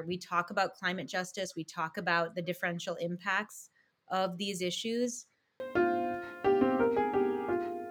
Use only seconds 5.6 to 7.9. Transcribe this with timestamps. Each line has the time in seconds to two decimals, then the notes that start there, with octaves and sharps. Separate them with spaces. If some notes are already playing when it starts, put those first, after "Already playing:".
Already playing: C5
5.75 F4
6.44 G4
6.61 C4
6.80 A#4
6.96 G#4
7.13 G4
7.48 F4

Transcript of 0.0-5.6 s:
We talk about climate justice, we talk about the differential impacts of these issues.